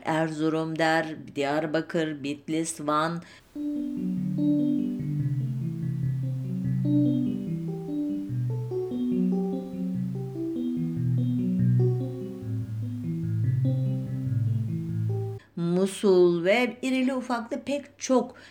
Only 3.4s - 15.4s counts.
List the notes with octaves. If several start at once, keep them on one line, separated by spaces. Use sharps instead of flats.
D4
B3
F#3
D3
D4
B3
G3
D3
C3
A3
E3
C3
C3
C4
F#3
C3
D4
B3
G3
E3
G4
D4
G3
B2
A4
F#4
B3
F#3
G4
C4
F#3
C3
G4
E4
B3
E3
B2
B3
F#3
B2
F#4
C4
G3
A2
A2
B3
E3
A2
C3
C4
G3
C3
A2
A3
E3
A2
G4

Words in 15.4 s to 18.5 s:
Musul ve irili ufaklı pek çok